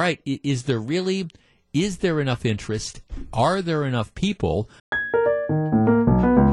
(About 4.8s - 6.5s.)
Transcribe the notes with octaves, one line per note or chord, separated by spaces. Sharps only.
G#6
A#4
D5
D#3
A2
A#3
B1
B3
C#2